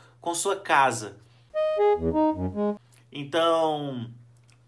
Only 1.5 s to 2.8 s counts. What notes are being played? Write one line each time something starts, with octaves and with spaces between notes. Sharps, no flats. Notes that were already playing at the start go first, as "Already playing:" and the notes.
D#5
G#4
E2
D#4
F#2
G#3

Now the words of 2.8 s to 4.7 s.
Então,